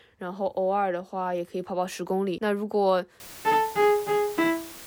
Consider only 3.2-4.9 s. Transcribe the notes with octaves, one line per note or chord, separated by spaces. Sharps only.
A4
G#4
G#4
E4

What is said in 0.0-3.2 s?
然后偶尔的话，也可以跑跑十公里。那如果